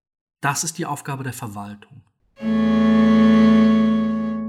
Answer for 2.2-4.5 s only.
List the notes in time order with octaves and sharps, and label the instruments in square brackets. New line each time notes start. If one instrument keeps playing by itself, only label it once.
[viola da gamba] E2 A3 C#5